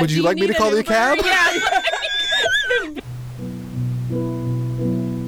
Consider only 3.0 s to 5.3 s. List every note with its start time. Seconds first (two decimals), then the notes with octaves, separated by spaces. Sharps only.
3.03 B2
3.38 F#3 B3 E4 B4
3.73 B2
4.08 F#3 B3 E4 B4
4.43 B2
4.78 F#3 B3 E4 B4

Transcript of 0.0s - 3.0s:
Would do you like me to call an the cab? Yeah The